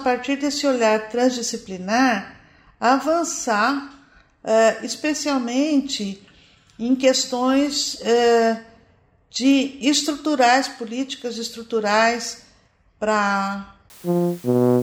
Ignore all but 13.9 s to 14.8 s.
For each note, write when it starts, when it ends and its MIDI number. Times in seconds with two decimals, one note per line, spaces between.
14.05 14.31 53
14.45 14.79 47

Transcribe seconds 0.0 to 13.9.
partir desse olhar transdisciplinar, avançar, uh, especialmente em questões uh, de estruturais, políticas estruturais para